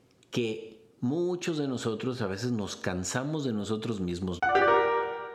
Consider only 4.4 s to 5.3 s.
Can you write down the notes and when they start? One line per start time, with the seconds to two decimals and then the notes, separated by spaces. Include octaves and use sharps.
4.42 F#5
4.49 D5
4.55 G4
4.61 D5
4.68 A#4